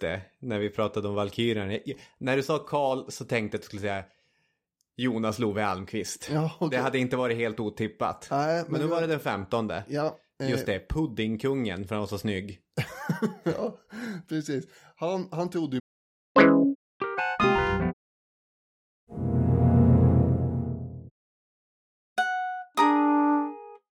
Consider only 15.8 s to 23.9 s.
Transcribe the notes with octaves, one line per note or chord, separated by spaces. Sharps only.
E3 G#3 C#4 C5
G4 A#4
C5 F#5 G#5 A5
C3 G#3 A#3 F4 G4 D#6
D#1 C2 B4 A#5
B1 F#2 G3
F3 A3 B3
B1 F2 C3 E3 G#3 A#3
F#5
D4 G#4 A#4 D#6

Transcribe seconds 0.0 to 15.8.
det, när vi pratade om Valkyrierna. När du sa Karl så tänkte jag att du skulle säga Jonas Love Almqvist. Ja, okej. Det hade inte varit helt otippat. Nej, men, men nu det- var det den femtonde. Ja, eh, Just det, Puddingkungen för han var så snygg. ja, precis. Han, han trodde ju